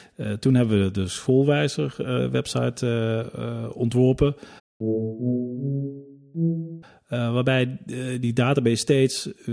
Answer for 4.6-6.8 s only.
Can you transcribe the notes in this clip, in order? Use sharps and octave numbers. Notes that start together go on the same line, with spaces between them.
A2
B2
C#3
E3